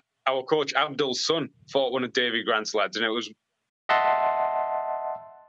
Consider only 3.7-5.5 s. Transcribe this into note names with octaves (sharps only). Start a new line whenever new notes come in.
D#5 E5 F#5 A5 C6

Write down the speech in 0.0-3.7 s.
our coach Abdul's son, fought one of Davy Grant's lads, and it was